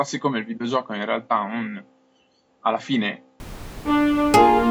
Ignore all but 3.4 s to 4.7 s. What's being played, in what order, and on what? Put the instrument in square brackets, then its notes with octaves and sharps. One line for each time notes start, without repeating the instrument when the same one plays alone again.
[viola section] D4
[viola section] A#3 F4 [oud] G#4